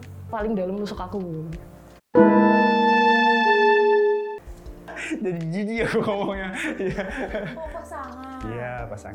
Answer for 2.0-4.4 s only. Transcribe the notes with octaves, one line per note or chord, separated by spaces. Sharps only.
G#3 A#3 E4 B4 A5
G#4